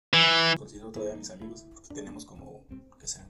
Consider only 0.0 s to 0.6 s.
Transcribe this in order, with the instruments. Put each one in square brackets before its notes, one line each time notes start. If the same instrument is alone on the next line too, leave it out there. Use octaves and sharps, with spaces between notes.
[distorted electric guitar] E3